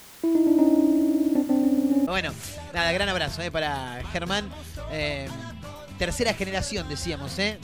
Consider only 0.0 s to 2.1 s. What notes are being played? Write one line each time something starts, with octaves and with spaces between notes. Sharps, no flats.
E4
D#4
D4
C#4 D#4
C4 D4
C4 D4
C#4
C4
C#4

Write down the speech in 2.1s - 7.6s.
Bueno, nada, gran abrazo eh, para Germán. Eh, tercera generación, decíamos, ¿eh?